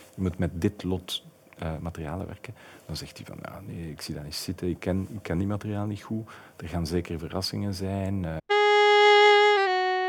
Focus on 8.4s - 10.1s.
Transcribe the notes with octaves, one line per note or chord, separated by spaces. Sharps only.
G#4
G4
F#4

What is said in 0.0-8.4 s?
je moet met dit lot materialen werken. Dan zegt hij van, nou, nee, ik zie dat niet zitten, ik ken, ik ken die materiaal niet goed, er gaan zeker verrassingen zijn,